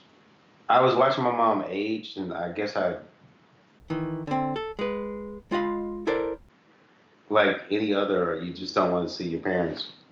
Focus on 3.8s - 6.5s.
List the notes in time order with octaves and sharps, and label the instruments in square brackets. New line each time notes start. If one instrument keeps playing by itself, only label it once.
[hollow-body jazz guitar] D#3 E3
D3 C4
A4
G#3 B4
G#3 F4 D#5 F5 B5
E4 A4 A#4 C5 D5